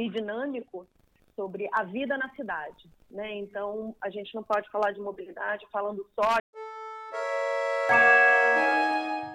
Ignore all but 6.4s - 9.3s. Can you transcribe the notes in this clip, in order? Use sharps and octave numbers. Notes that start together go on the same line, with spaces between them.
A4
A#4 C#5 E5
A#3 F#5 A#5 D6 G#6 C#7 E7
D#4 G#5